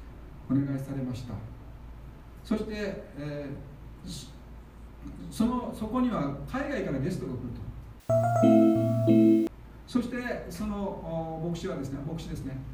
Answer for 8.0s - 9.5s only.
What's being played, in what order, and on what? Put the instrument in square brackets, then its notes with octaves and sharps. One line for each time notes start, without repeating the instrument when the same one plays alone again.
[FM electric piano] A#2 E5
F5
E5
A3 C4 E4
A#2
A3 C4 E4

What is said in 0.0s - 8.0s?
お願いされました。そして、えー、そのそこには海外からゲストが来ると。